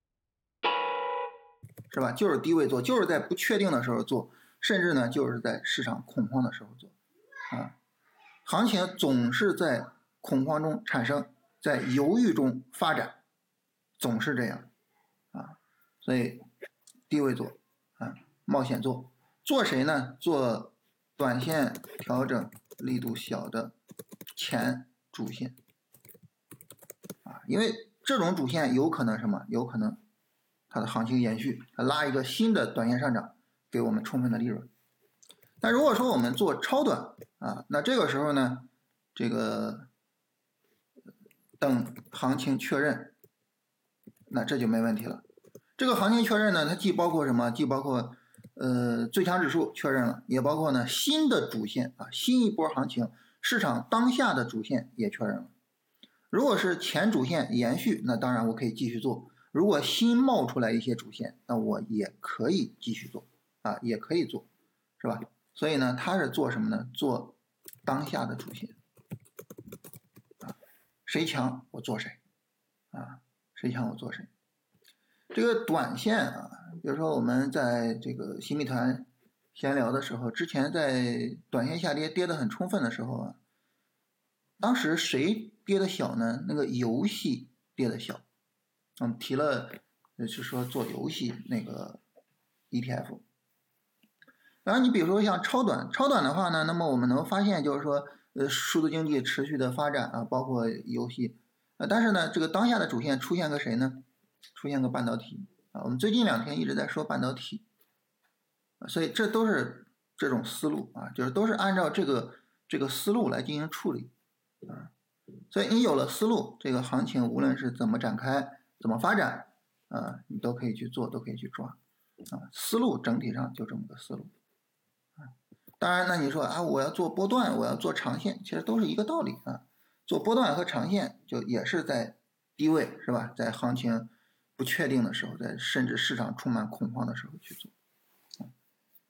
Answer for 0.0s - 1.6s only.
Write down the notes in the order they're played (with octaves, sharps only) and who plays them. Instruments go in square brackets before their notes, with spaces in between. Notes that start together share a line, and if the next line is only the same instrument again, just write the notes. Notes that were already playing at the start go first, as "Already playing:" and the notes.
[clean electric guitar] A#4 B4 C#5 G#5 B5